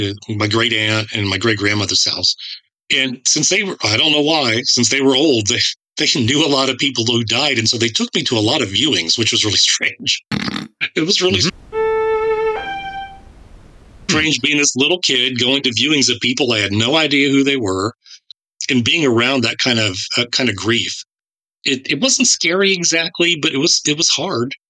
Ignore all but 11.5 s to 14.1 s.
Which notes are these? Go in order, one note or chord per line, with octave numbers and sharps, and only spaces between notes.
A4
G5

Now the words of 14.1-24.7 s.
strange being this little kid going to viewings of people I had no idea who they were and being around that kind of uh, kind of grief. It, it wasn't scary exactly, but it was it was hard.